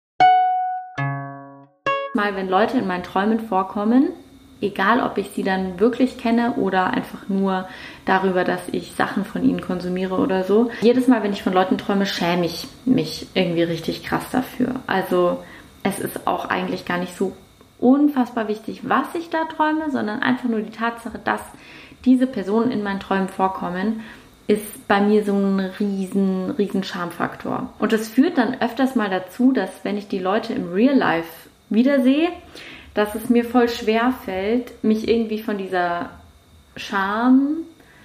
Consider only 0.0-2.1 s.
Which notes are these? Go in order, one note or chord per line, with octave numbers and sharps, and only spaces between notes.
F#5
C#3
C#5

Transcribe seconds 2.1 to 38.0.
Mal, wenn Leute in meinen Träumen vorkommen, egal ob ich sie dann wirklich kenne oder einfach nur darüber, dass ich Sachen von ihnen konsumiere oder so. Jedes Mal, wenn ich von Leuten träume, schäme ich mich irgendwie richtig krass dafür. Also es ist auch eigentlich gar nicht so unfassbar wichtig, was ich da träume, sondern einfach nur die Tatsache, dass diese Personen in meinen Träumen vorkommen ist bei mir so ein riesen, riesen Charmfaktor. Und das führt dann öfters mal dazu, dass wenn ich die Leute im Real Life wiedersehe, dass es mir voll schwer fällt, mich irgendwie von dieser Charme